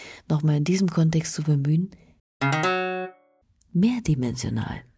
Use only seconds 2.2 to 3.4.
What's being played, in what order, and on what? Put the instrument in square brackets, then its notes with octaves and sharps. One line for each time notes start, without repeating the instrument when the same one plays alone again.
[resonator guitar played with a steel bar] C#3
D#3
F#3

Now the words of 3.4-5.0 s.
mehrdimensional.